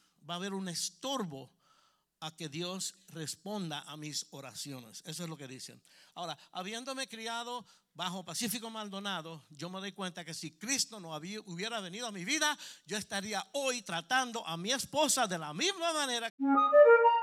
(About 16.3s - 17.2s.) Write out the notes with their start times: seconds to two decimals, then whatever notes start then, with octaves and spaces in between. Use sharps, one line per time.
16.40 C#4
16.55 D#6
16.71 D5
16.85 A#4
17.02 A#5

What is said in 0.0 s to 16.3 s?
Va a haber un estorbo a que Dios responda a mis oraciones. Eso es lo que dicen. Ahora, habiéndome criado bajo Pacífico Maldonado, yo me doy cuenta que si Cristo no hubiera venido a mi vida, yo estaría hoy tratando a mi esposa de la misma manera